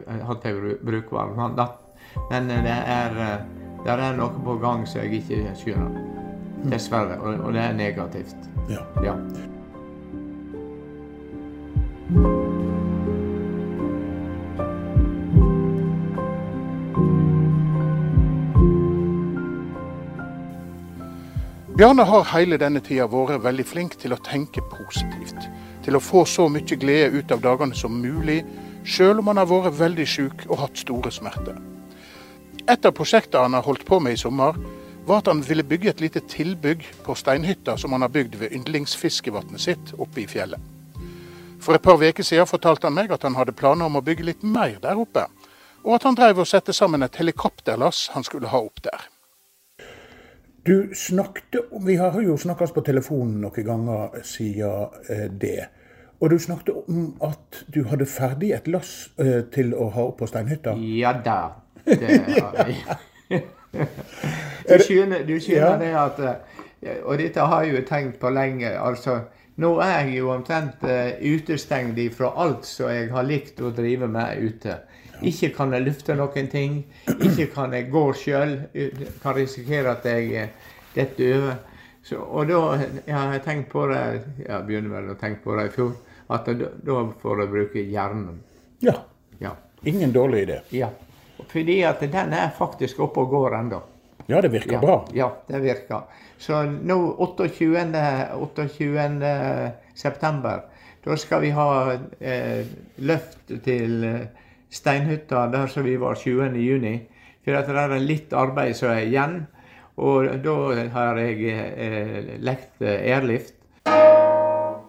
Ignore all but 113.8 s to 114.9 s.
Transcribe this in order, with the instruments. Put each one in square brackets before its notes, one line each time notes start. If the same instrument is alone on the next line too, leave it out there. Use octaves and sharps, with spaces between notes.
[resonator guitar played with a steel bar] A2 G#3 B3 D#4 D#5